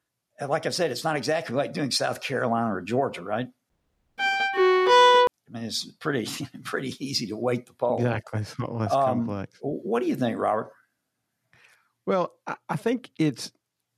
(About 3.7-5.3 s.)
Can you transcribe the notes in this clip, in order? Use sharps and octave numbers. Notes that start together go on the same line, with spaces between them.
G5
F#4
B4